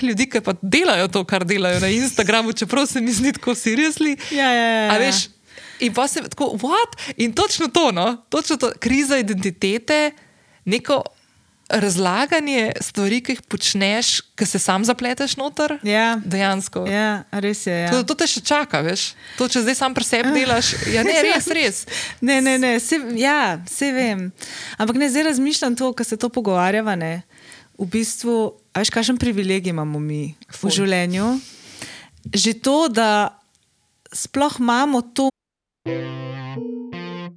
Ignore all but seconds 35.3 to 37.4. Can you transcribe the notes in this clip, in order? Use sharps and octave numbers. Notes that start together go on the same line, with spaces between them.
C3 E4 B4 C5
B3 A4 A#4
F3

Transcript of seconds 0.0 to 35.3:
ljudi, ki pa delajo to, kar delajo na Instagramu, čeprav se mi zdi tako seriously. Ja, ja, ja, A ja. veš, in pa se tako, what? In točno to, no? točno to, kriza identitete, neko razlaganje stvari, ki jih počneš, ki se sam zapleteš noter. Ja. Dejansko. Ja, res je. Ja. To, to te še čaka, veš. To, če zdaj sam pri sebi delaš, ja, ne, res, res. Ne, ne, ne, se, ja, vse vem. Ampak ne, zdaj razmišljam to, ko se to pogovarjava. Ne. V bistvu, veš, kakšen privilegij imamo mi Ful. v življenju. Že to, da sploh imamo to